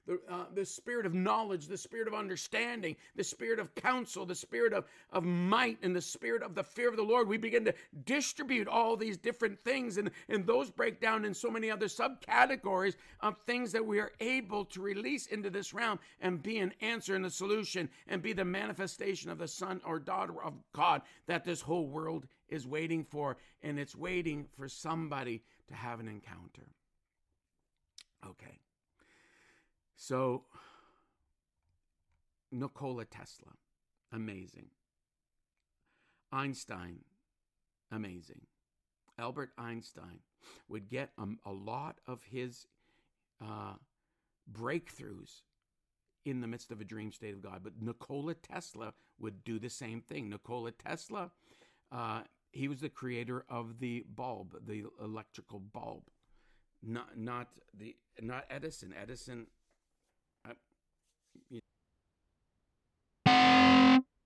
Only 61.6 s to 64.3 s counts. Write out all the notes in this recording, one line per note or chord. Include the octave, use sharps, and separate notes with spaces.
C4 F#5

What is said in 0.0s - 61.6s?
the, uh, the spirit of knowledge the spirit of understanding the spirit of counsel the spirit of, of might and the spirit of the fear of the lord. We begin to distribute all these different things and, and those break down in so many other subcategories of things that we are able to release into this realm and be an answer and a solution and be the manifestation of the son or daughter of god that this whole world is waiting for, and it's waiting for somebody to have an encounter. Okay. So, Nikola Tesla, amazing. Einstein, amazing. Albert Einstein would get a, a lot of his uh, breakthroughs in the midst of a dream state of God. But Nikola Tesla would do the same thing. Nikola Tesla uh, he was the creator of the bulb, the electrical bulb, not not the not Edison. Edison, you